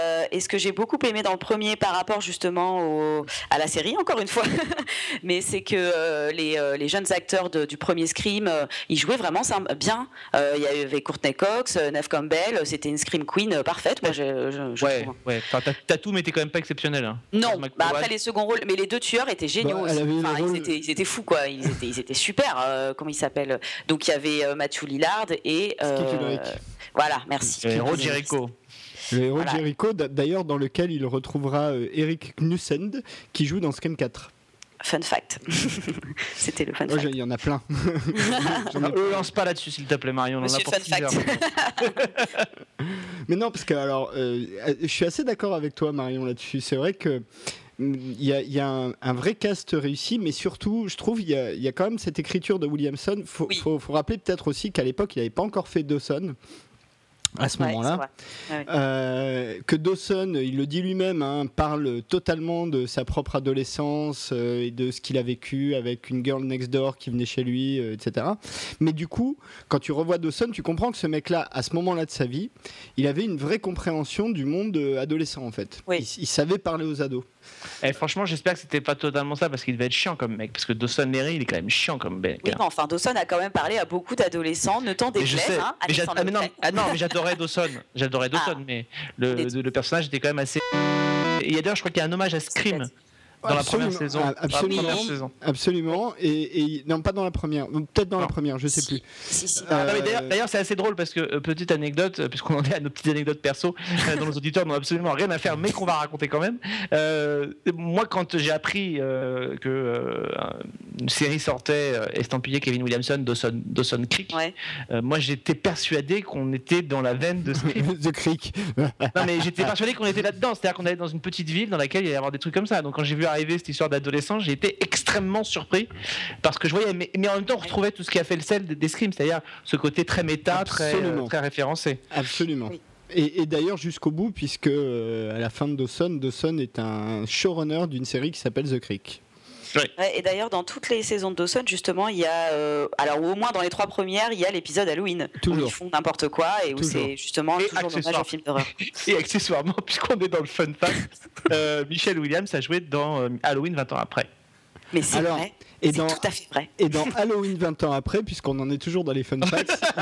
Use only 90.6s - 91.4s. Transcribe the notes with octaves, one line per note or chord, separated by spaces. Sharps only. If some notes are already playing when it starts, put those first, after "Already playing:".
Already playing: B4
D3 F#3 D4
E3 B3 E4